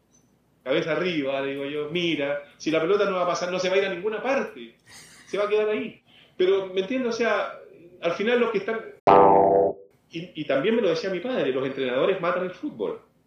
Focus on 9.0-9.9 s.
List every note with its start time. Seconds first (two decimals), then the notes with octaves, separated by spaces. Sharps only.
9.07 E2 G2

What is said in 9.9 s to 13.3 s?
y también me lo decía mi padre, los entrenadores matan el fútbol,